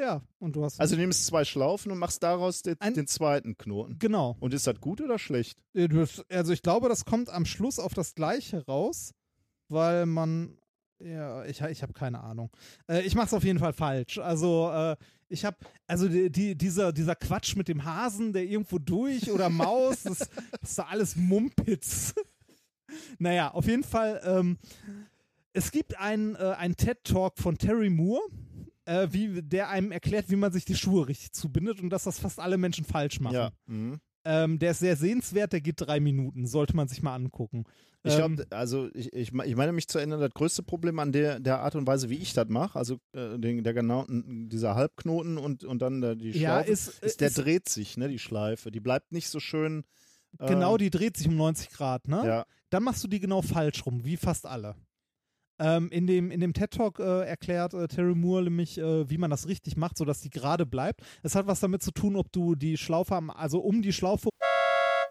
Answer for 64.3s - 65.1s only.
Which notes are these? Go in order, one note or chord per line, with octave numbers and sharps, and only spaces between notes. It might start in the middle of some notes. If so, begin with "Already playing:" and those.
C#5 E5 F5